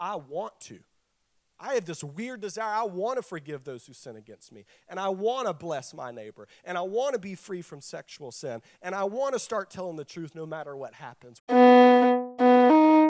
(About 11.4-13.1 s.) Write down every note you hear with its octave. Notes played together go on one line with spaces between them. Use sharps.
B3
B3
D#4